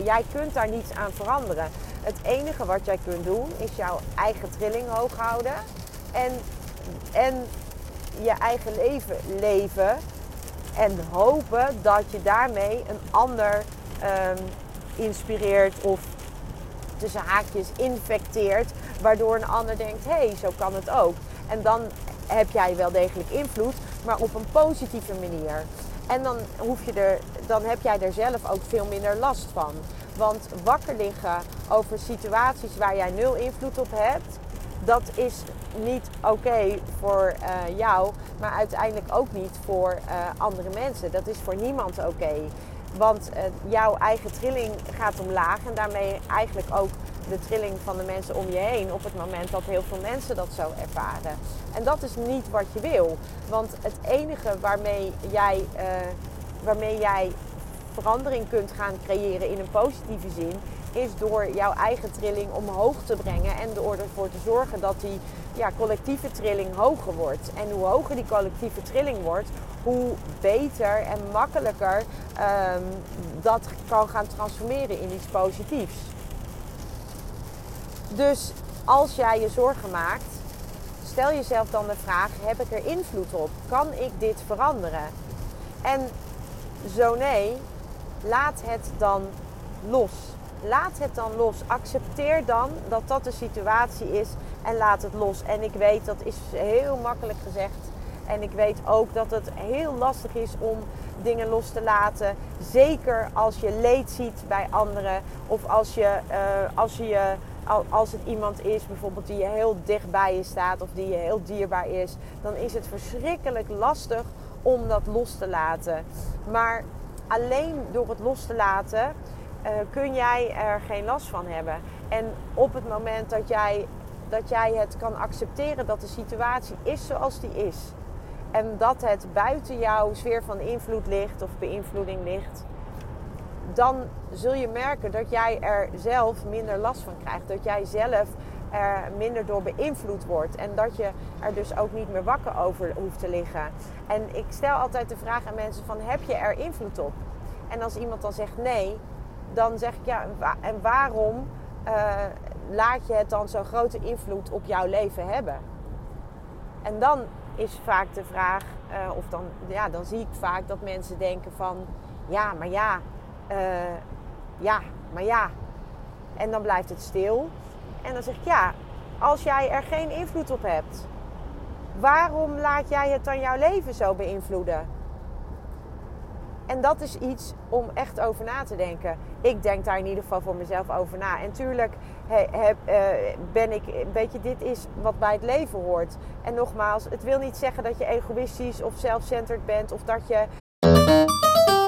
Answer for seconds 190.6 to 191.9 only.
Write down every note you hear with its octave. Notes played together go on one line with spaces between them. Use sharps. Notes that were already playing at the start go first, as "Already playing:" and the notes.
E2
D5
D#3
D6
D#5
E5
G4